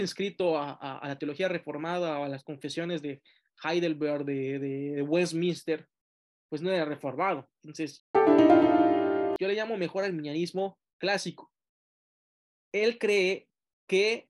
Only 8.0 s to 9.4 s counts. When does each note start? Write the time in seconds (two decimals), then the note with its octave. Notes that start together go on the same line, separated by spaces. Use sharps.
8.15 G4 A4
8.27 D4 E4
8.38 D#4
8.50 D#4 F4
8.62 D#4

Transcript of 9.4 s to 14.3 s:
yo le llamo mejor arminianismo clásico. Él cree que